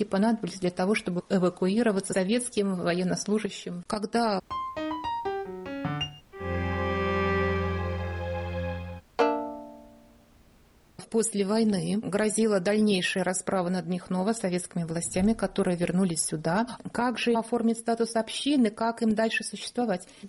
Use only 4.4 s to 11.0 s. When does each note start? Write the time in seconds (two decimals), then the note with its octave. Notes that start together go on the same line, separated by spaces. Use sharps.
4.51 C6
4.77 D#4
4.91 B5
5.04 A#5
5.25 G4
5.45 F#3
5.66 C#4
5.84 D3
6.01 F7
6.36 F2 G3 G4 C5 G#5
9.19 A#3 D4 E5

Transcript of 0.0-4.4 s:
понадобились для того, чтобы эвакуироваться советским военнослужащим. Когда